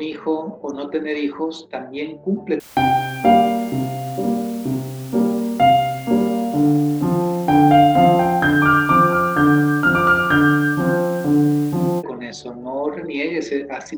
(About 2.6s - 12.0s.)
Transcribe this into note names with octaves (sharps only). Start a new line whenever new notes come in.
C3 G5
G3 A#3 F5
C3
G3
A#3
C3
G3 A#3
C3 F5
G3 A#3
D3
F3 C4
D3 G5
F5
F3 C4 F5
G5
D3 G6
D6
F6
F3 C4 D6
F6
D3 G6
F3 C4 F6
D6
F6
D3 G6
F3 C4
D3
F3 C4